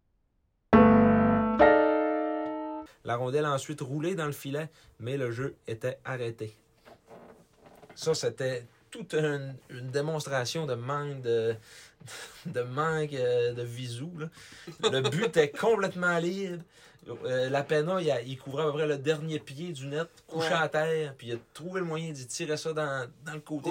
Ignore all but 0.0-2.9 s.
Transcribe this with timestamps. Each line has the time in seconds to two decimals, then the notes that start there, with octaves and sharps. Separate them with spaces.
0.73 G1 A3 B3
1.59 D#4 A4 D5 F5 A#6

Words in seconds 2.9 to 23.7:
La rondelle a ensuite roulé dans le filet, mais le jeu était arrêté. Ça, c'était toute une, une démonstration de manque de, de manque euh, de visou. là. Le but était complètement libre. Euh, la Pena, il, a- il couvrait à peu près le dernier pied du net, couché Ouais. à terre, puis il a trouvé le moyen d'y tirer ça dans, dans le côté